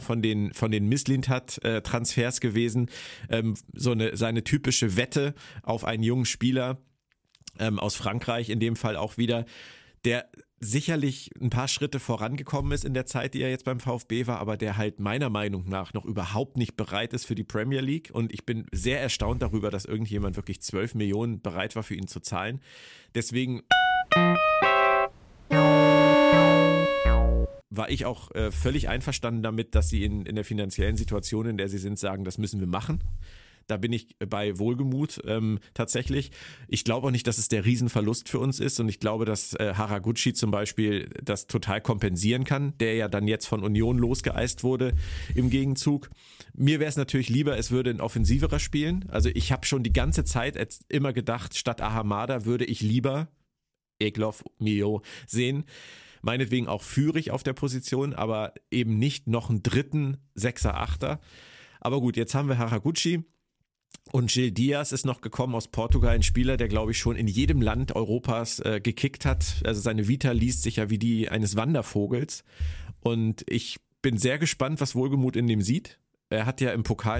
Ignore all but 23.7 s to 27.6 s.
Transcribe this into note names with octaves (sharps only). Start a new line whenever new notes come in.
F#5
F3 D#5
D#5
G4 C5 C#5 E5
D#3 D4 C#5
E3
A#1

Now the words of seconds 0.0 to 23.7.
von den von den Misslintat-Transfers gewesen. Ähm, so eine seine typische Wette auf einen jungen Spieler ähm, aus Frankreich, in dem Fall auch wieder, der sicherlich ein paar Schritte vorangekommen ist in der Zeit, die er jetzt beim VfB war, aber der halt meiner Meinung nach noch überhaupt nicht bereit ist für die Premier League. Und ich bin sehr erstaunt darüber, dass irgendjemand wirklich 12 Millionen bereit war für ihn zu zahlen. Deswegen